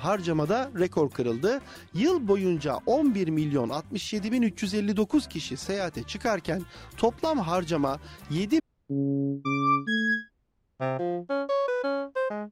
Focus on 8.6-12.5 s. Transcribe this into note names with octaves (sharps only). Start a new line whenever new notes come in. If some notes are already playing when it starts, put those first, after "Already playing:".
C#3
C#3 D6
A3 G#6
C3
F3
C#4
C#5
B4
C#4
C5
G#3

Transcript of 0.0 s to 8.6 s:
harcamada rekor kırıldı. Yıl boyunca 11 milyon 67 bin 359 kişi seyahate çıkarken toplam harcama 7